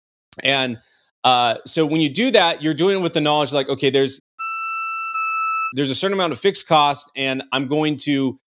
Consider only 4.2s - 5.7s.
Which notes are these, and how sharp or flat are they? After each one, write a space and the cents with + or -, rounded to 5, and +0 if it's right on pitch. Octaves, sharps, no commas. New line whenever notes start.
E6 +15
E6 -5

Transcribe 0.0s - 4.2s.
And uh, so when you do that, you're doing it with the knowledge like, okay, there's